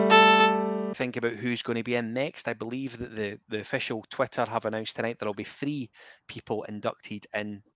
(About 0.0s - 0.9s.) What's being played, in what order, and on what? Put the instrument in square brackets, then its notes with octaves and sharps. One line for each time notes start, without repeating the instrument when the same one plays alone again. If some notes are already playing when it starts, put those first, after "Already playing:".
Already playing: [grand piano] G3 A3
[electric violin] A4